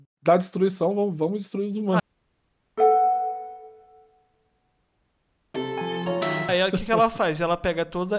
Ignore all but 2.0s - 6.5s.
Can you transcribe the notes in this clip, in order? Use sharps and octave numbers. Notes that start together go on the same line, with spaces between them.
A4 B4 F#5
C3 A4
F3 G#5
F4 C#5 A#5
D#3 F#3 E5